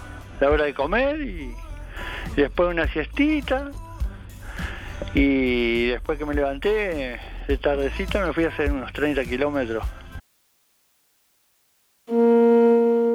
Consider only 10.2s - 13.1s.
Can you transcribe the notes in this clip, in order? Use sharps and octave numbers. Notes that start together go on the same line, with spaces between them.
A#3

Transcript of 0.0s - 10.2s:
la hora de comer y, después una siestita. Y después que me levanté, de tardecita me fui a hacer unos 30 kilómetros